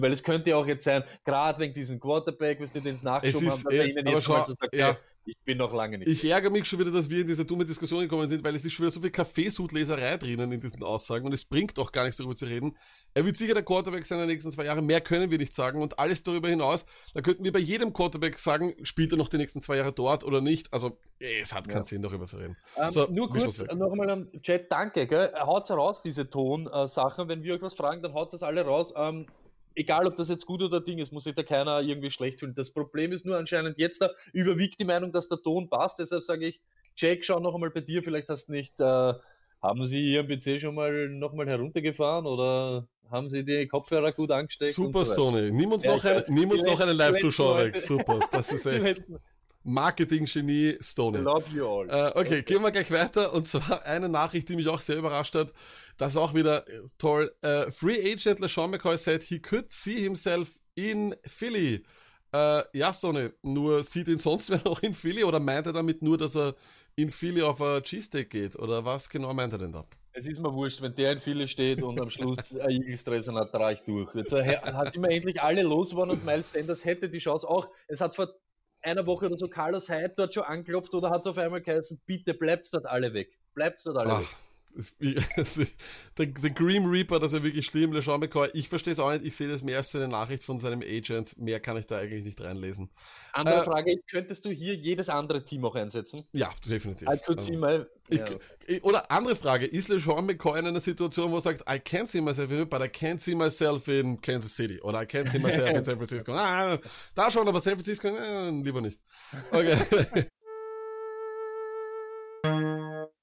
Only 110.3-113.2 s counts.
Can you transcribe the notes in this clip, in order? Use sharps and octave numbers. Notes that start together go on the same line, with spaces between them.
A4
D#3 G#6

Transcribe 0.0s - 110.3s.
Weil es könnte ja auch jetzt sein, gerade wegen diesem Quarterback, was die den nachschoben haben, dass er ihnen jetzt schau, mal so sagt, ja. hey, ich bin noch lange nicht. Ich ärgere mich schon wieder, dass wir in diese dumme Diskussion gekommen sind, weil es ist schon wieder so viel Kaffeesudleserei drinnen in diesen Aussagen und es bringt auch gar nichts darüber zu reden. Er wird sicher der Quarterback sein in den nächsten zwei Jahren. Mehr können wir nicht sagen und alles darüber hinaus, da könnten wir bei jedem Quarterback sagen, spielt er noch die nächsten zwei Jahre dort oder nicht. Also es hat keinen Ja. Sinn, darüber zu reden. Ähm, So, nur kurz was weg. noch einmal am Chat, danke, gell? Haut's heraus, diese Ton-Sachen. Wenn wir euch was fragen, dann haut das alle raus. Ähm, egal, ob das jetzt gut oder Ding ist, muss sich da keiner irgendwie schlecht fühlen. Das Problem ist nur anscheinend jetzt da überwiegt die Meinung, dass der Ton passt. Deshalb sage ich, Jack, schau noch einmal bei dir. Vielleicht hast du nicht, äh, haben Sie Ihren PC schon mal noch mal heruntergefahren oder haben Sie die Kopfhörer gut angesteckt? Super, so? Stoney. Nimm uns Ja, noch, eine, nimm uns noch einen Live-Zuschauer weg. Super, das ist echt Marketing-Genie Stoney. Love you all. Äh, okay, gehen wir gleich weiter. Und zwar eine Nachricht, die mich auch sehr überrascht hat. Das ist auch wieder äh, toll. Äh, Free Agent LeSean McCoy said he could see himself in Philly. Äh, ja, Stoney, nur sieht ihn sonst wer noch in Philly oder meint er damit nur, dass er in Philly auf ein Cheesesteak geht? Oder was genau meint er denn da? Es ist mir wurscht, wenn der in Philly steht und am Schluss ein Eagles-Dressen hat, trage ich durch. Jetzt äh, hat immer endlich alle losgeworden und Miles Sanders hätte die Chance auch. Es hat vor einer Woche oder so Carlos Hyde dort schon anklopft oder hat es auf einmal geheißen, bitte bleibt's dort alle weg. Bleibt's dort alle weg. Ach, es- der, der Grim Reaper, das ist ja wirklich schlimm, LeSean McCoy. Ich verstehe es auch nicht. Ich sehe das mehr als so eine Nachricht von seinem Agent. Mehr kann ich da eigentlich nicht reinlesen. Andere äh, Frage ist, könntest du hier jedes andere Team auch einsetzen? Ja, definitiv. I could Also- see my, Ich, ja. ich- Oder andere Frage, ist LeSean McCoy in einer Situation, wo er sagt, I can't see myself in, but I can't see myself in Kansas City oder I can't see myself in San Francisco. Ah, da schon, aber San Francisco, äh, lieber nicht. Okay.